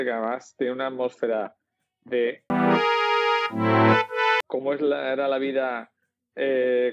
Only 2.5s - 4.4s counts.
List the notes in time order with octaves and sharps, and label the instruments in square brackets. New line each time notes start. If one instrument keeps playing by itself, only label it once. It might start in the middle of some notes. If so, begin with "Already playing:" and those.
Already playing: [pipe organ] E3 G3 B3
G#4 A#4
A2 F#3 A3 C4 E4
A4 B4
A4 B4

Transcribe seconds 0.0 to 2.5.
que además tiene una atmósfera de